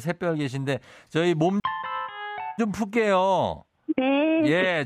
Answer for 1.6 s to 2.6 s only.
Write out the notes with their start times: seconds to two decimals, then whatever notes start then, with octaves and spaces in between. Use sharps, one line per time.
1.65 A5 C6
1.84 C5 A5 B5 C6 E6
2.09 G#4
2.38 F#5 A5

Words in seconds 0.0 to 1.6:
샛별 계신데, 저희 몸